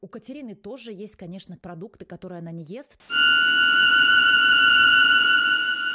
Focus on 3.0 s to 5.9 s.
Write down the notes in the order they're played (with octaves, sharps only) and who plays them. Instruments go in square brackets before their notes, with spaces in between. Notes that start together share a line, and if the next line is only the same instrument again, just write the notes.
[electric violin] F6 F#6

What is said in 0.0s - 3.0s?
У Катерины тоже есть, конечно, продукты, которые она не ест.